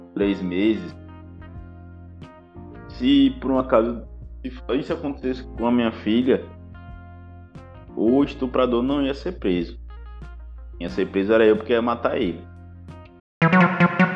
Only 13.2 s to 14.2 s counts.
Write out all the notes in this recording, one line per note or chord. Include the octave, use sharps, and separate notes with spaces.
E3
F#3
F3
F3
F#3